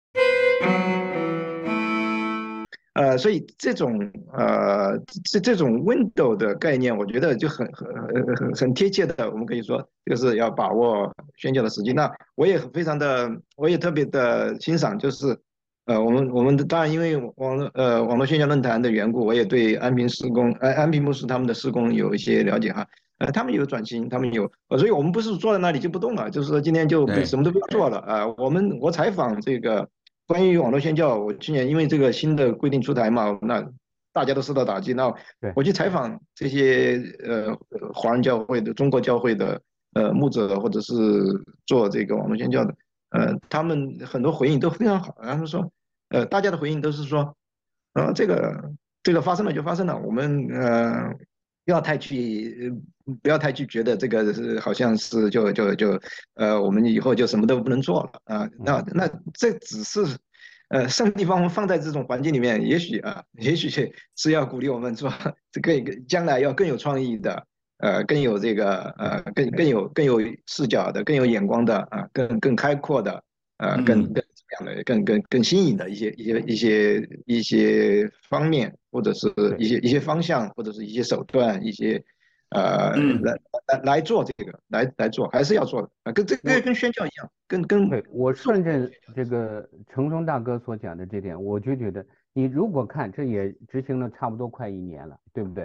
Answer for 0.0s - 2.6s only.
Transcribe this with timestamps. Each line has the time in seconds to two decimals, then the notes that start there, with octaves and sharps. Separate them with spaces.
0.16 B4 C5
0.61 F#3
1.11 E3
1.64 A3 E4